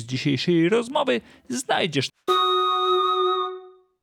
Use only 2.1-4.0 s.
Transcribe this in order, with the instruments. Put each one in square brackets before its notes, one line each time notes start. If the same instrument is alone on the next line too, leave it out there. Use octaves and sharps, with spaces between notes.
[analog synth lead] F#4 [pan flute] D#6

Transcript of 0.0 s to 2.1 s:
dzisiejszej rozmowy znajdziesz